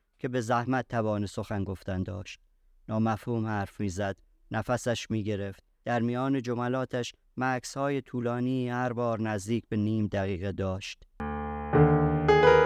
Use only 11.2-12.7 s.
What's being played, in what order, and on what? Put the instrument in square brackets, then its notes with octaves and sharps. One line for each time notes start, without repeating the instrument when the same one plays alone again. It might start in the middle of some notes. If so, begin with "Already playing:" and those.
Already playing: [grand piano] D2
D#2 D3
G#4
B4
A#4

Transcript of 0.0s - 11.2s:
که به زحمت توان سخن گفتن داشت. نامفهوم حرف می‌زد نفسش می‌گرفت. در میان جملاتش مکس های طولانی هر بار نزدیک به نیم دقیقه داشت.